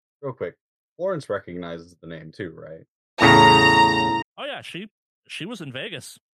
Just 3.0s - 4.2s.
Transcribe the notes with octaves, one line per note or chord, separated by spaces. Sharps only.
E2 A2 C#3 A#5